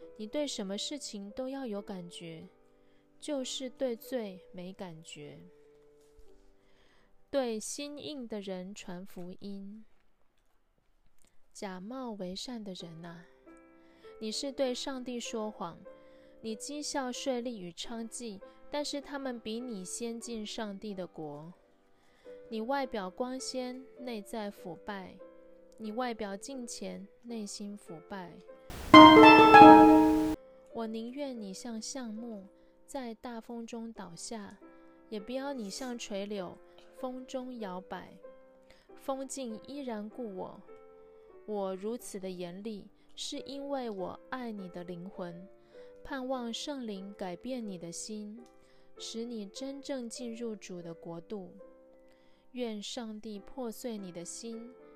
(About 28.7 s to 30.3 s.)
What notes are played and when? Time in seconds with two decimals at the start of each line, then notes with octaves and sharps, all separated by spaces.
28.94 D#4 C6
29.16 A4
29.23 A5
29.39 A4
29.54 G#5
29.61 D#4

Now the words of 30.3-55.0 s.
我宁愿你像橡木，在大风中倒下，也不要你像垂柳，风中摇摆。风景依然故我。我如此的严厉，是因为我爱你的灵魂。盼望圣灵改变你的心，使你真正进入主的国度。愿上帝破碎你的心，